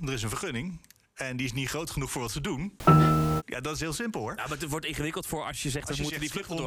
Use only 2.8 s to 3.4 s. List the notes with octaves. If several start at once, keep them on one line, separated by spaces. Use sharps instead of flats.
D#2 E6